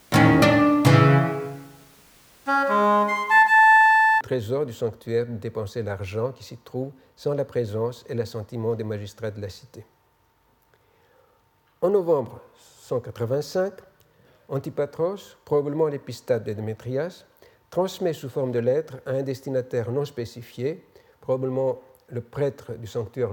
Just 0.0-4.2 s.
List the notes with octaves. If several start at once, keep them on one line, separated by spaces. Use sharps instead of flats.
E2 D#3 C#4
D4
C#3 E3
C#4
G#3
C6
A5
A5